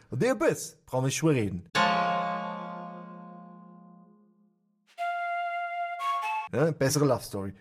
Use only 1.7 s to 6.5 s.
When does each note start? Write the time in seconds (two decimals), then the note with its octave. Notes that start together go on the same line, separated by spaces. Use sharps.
1.75 F3 G#3 A#3 C#5 A5
4.99 F5
5.99 C#6
6.22 A5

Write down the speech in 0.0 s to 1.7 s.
The Abyss, brauchen wir nicht drüber reden.